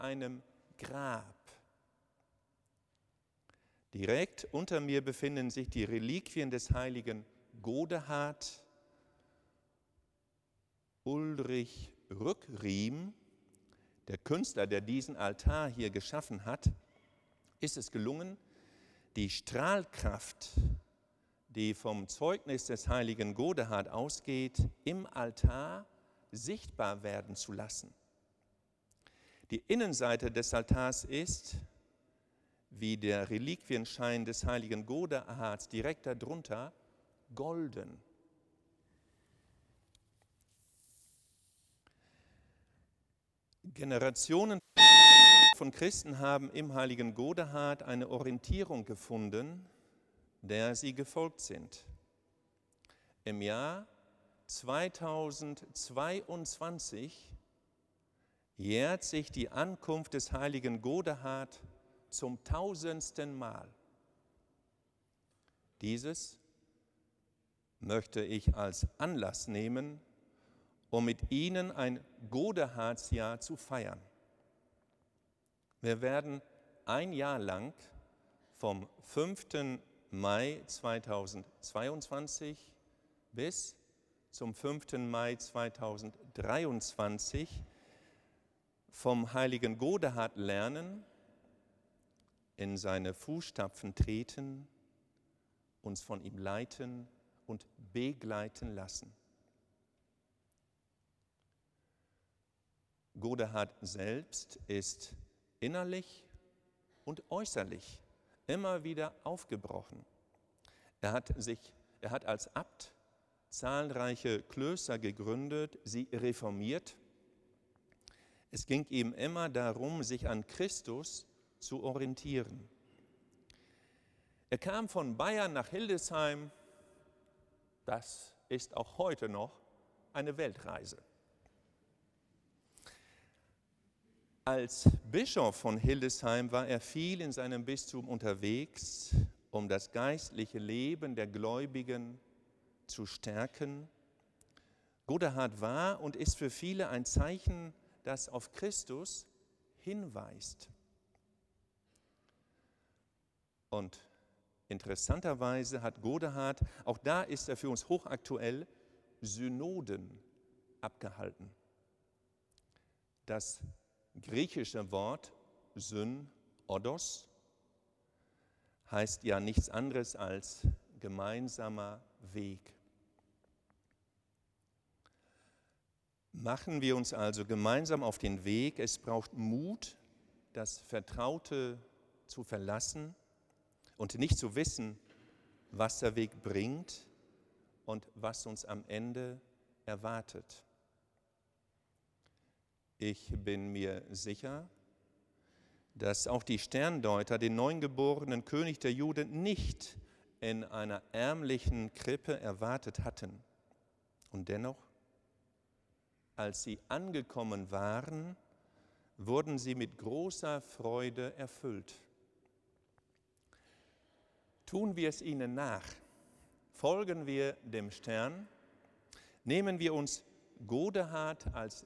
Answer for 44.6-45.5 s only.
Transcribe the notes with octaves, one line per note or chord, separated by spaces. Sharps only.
A5 A#6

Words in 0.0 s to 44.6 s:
einem Grab. Direkt unter mir befinden sich die Reliquien des heiligen Godehard, Ulrich Rückriem, der Künstler, der diesen Altar hier geschaffen hat, ist es gelungen, die Strahlkraft, die vom Zeugnis des heiligen Godehard ausgeht, im Altar sichtbar werden zu lassen. Die Innenseite des Altars ist, wie der Reliquienschein des heiligen Godehards direkt darunter, golden. Generationen